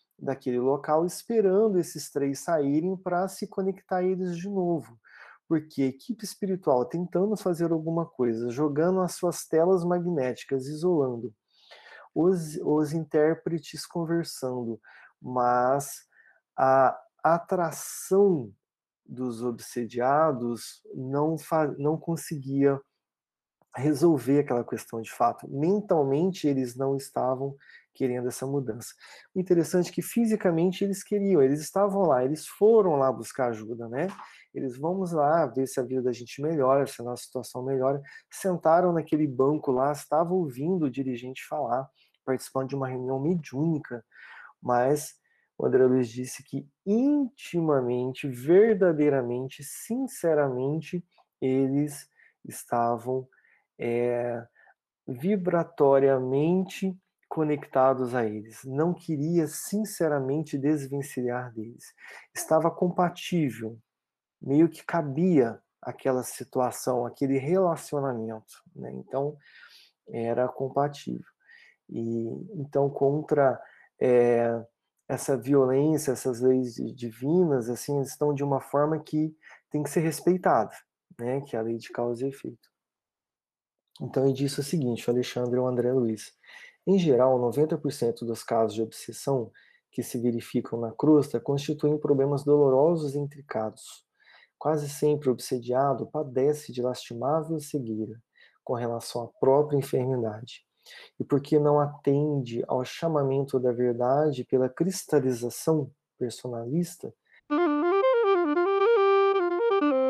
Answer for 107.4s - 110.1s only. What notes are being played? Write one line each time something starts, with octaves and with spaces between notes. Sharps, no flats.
D4
F4
D4
F4
G4
C5
A#4
G4
F4
D4
F4
G4
G4
A#4
G4
G4
F4
F4
A#4
G4
D4
C4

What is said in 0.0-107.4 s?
daquele local esperando esses três saírem para se conectar eles de novo porque equipe espiritual tentando fazer alguma coisa, jogando as suas telas magnéticas, isolando, os, os intérpretes conversando, mas a atração dos obsediados não, não conseguia resolver aquela questão de fato. Mentalmente eles não estavam querendo essa mudança. O interessante é que fisicamente eles queriam, eles estavam lá, eles foram lá buscar ajuda, né? Eles vamos lá ver se a vida da gente melhora, se a nossa situação melhora. Sentaram naquele banco lá, estavam ouvindo o dirigente falar, participando de uma reunião mediúnica, mas o André Luiz disse que intimamente, verdadeiramente, sinceramente, eles estavam é, vibratoriamente conectados a eles, não queria sinceramente desvencilhar deles. Estava compatível, meio que cabia aquela situação, aquele relacionamento, né? Então era compatível. E então contra é, essa violência, essas leis divinas, assim, estão de uma forma que tem que ser respeitada, né? Que é a lei de causa e efeito. Então ele disse o seguinte, o Alexandre e o André Luiz. Em geral, 90% dos casos de obsessão que se verificam na crosta constituem problemas dolorosos e intricados. Quase sempre o obsediado padece de lastimável cegueira com relação à própria enfermidade. E porque não atende ao chamamento da verdade pela cristalização personalista,